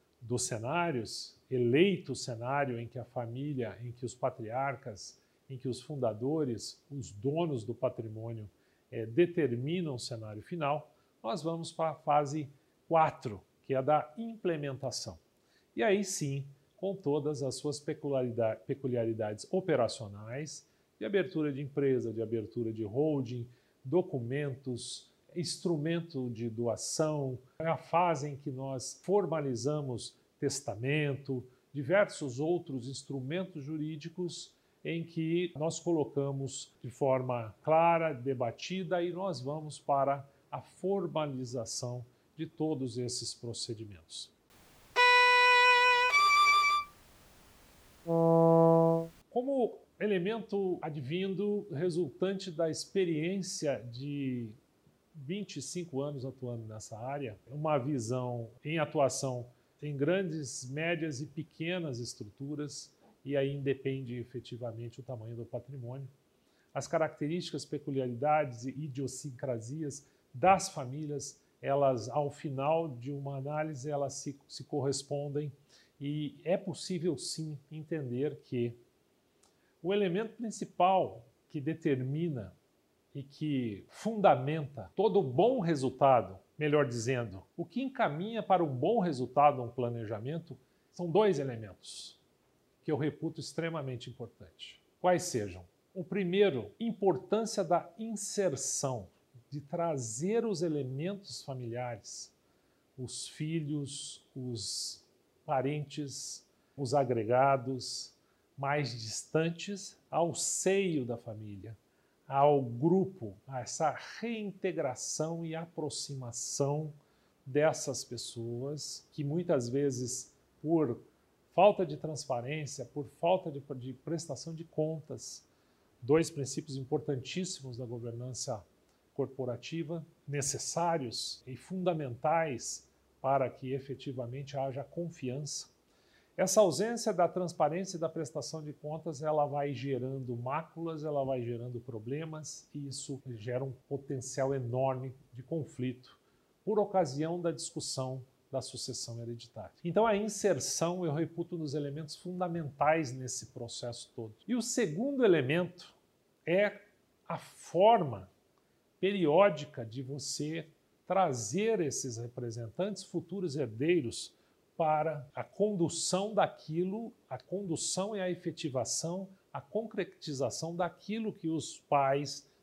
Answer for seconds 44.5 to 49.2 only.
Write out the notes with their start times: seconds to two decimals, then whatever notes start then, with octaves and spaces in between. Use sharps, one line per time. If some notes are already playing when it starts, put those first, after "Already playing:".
44.97 B4
46.12 D6
48.08 E3